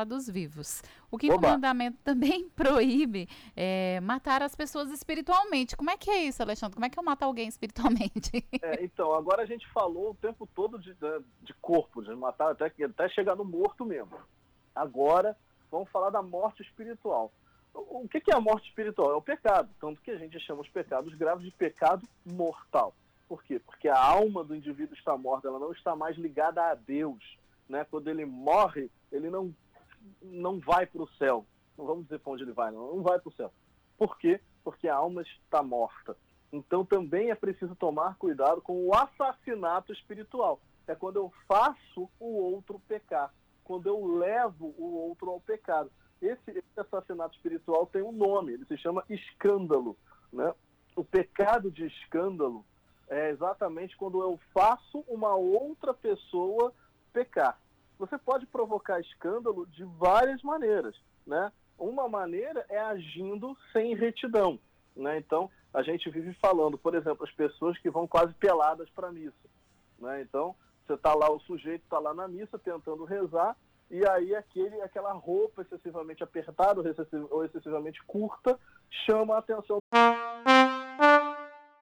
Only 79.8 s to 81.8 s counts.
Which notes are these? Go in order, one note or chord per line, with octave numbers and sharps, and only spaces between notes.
A#3
C4
D4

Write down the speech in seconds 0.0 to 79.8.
dos vivos. O quinto Oba. mandamento também proíbe é, matar as pessoas espiritualmente. Como é que é isso, Alexandre? Como é que eu mato alguém espiritualmente? É, então, agora a gente falou o tempo todo de, de, de corpo, de matar até, até chegar no morto mesmo. Agora, vamos falar da morte espiritual. O que é a morte espiritual? É o pecado. Tanto que a gente chama os pecados graves de pecado mortal. Por quê? Porque a alma do indivíduo está morta, ela não está mais ligada a Deus. Né? Quando ele morre, ele não, não vai para o céu. Não vamos dizer para onde ele vai, não, não vai para o céu. Por quê? Porque a alma está morta. Então também é preciso tomar cuidado com o assassinato espiritual. É quando eu faço o outro pecar, quando eu levo o outro ao pecado. Esse, esse assassinato espiritual tem um nome, ele se chama escândalo. Né? O pecado de escândalo é exatamente quando eu faço uma outra pessoa pecar. Você pode provocar escândalo de várias maneiras, né? Uma maneira é agindo sem retidão, né? Então, a gente vive falando, por exemplo, as pessoas que vão quase peladas para a missa, né? Então, você está lá, o sujeito está lá na missa tentando rezar, e aí aquele, aquela roupa excessivamente apertada ou excessivamente curta chama a atenção